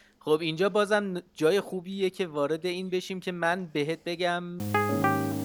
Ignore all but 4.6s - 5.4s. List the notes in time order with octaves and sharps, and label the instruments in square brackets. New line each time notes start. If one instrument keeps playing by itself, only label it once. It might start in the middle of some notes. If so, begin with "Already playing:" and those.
Already playing: [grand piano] G#2
[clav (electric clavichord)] G#4
[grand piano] D#3 A#3 C#4
[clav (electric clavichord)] G4